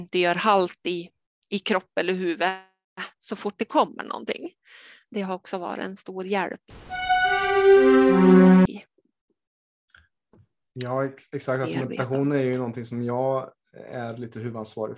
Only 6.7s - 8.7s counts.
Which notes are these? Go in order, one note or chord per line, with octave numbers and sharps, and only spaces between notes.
F#5
G4
C4
F#3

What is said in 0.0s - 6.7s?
inte gör halt i, i kropp eller huvud så fort det kommer någonting det har också varit en stor hjälp